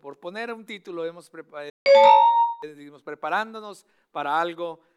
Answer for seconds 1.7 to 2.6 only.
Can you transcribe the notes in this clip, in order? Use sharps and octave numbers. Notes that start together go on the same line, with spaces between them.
C#5
A5
A#5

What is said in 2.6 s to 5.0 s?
preparándonos para algo